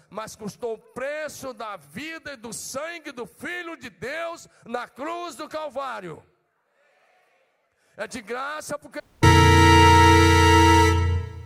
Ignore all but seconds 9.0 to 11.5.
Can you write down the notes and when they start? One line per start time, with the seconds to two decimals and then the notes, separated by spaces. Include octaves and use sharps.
9.23 F2 A#2 D3 E4 A4 A#4 A#5 B6